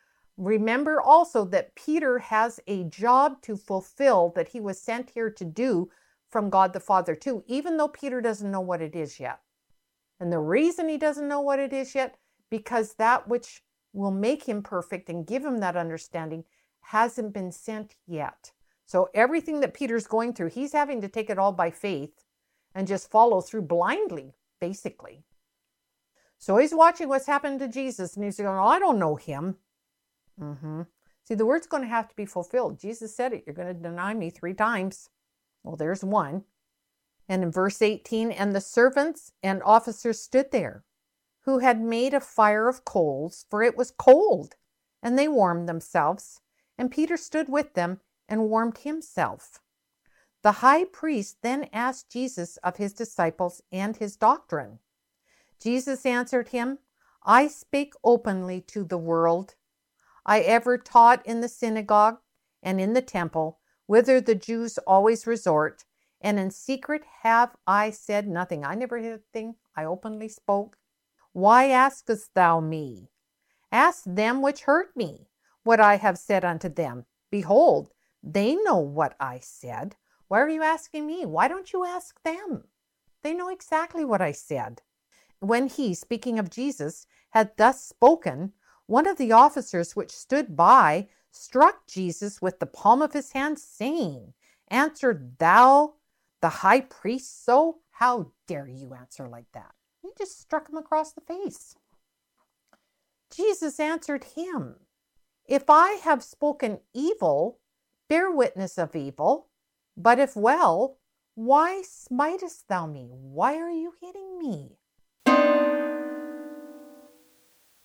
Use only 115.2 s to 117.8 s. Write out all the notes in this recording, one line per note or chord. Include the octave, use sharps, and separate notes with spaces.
B3 C4 D4 D#4